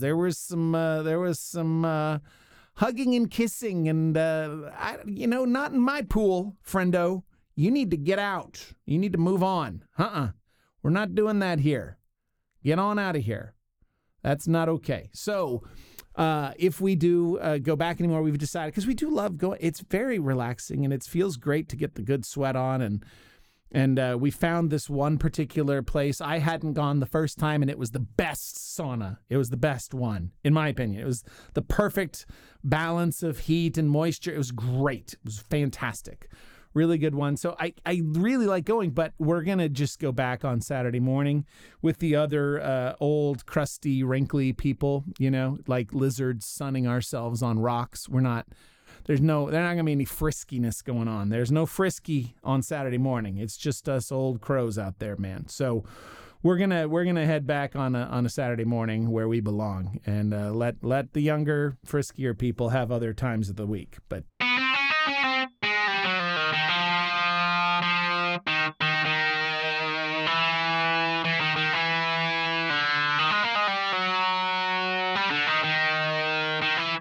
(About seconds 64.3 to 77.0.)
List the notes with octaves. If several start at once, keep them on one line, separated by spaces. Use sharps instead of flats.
B3
C4
C#4
D#4
C#4
C4
G#3
G3
F#3
F3
D#3
D#3
F3
F3
D#3
D#3
D#3
E3
E3
D#3
D#3
E3
D3
D#3
G#3
A#3
G#3
G3
F#3
G3
D3
D#3
D#3
D#3
E3